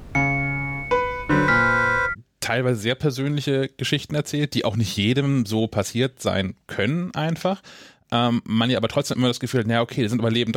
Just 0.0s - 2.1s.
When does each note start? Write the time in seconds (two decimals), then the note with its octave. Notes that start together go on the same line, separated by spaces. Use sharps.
0.15 C#3 C#7
0.91 B4
1.29 D3 F#3 B4 C5
1.48 A#2 F6 B6